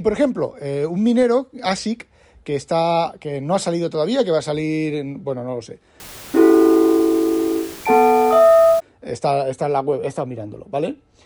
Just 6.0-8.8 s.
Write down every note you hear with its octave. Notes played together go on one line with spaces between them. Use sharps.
C#4 E4 F#4 G4 A4
B3 A4 F#5 A5 D7
E5 D#6